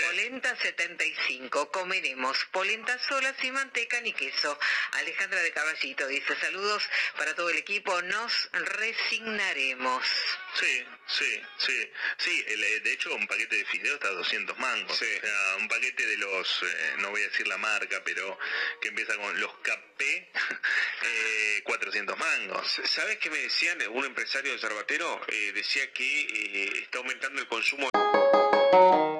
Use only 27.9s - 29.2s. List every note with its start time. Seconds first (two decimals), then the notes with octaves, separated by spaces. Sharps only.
27.94 G#4
28.14 C#5
28.33 G#4
28.53 C#5
28.73 F#3
28.92 D#3